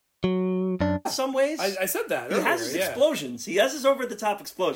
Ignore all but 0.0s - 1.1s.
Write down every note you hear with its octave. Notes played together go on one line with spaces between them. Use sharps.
F#3
F#2 D4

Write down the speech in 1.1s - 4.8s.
in some ways. I, I said that. He has his yeah. explosions. He has his over the top explosions.